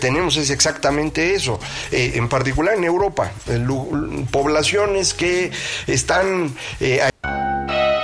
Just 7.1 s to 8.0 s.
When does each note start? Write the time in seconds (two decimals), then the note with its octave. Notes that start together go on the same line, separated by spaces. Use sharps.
7.24 C#2 C4 F#5
7.69 D#5 E5 F#5 E6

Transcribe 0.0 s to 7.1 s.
tenemos es exactamente eso. Eh, en particular en Europa, poblaciones que están a